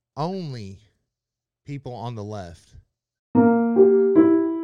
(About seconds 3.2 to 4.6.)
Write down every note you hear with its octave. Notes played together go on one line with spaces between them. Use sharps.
A#3
G4
E4